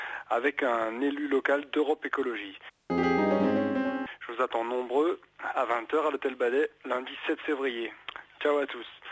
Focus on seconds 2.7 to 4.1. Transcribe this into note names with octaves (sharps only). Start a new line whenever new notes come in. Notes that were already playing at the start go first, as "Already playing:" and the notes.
F2 G#4
G4
G#4
G2 D#4
C#4
G2
G#2 C4
C#4
C4
C#4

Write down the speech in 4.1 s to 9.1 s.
Je vous attends nombreux à 20h à l'hôtel Badet, lundi 7 février. Ciao à tous,